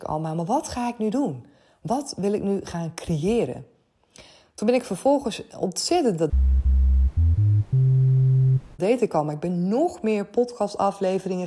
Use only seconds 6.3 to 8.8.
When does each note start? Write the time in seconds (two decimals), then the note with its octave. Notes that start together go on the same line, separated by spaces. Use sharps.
6.32 C2
6.65 C2
7.17 E2
7.37 G#2
7.73 C3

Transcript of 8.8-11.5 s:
deed ik al, maar ik ben nog meer podcastafleveringen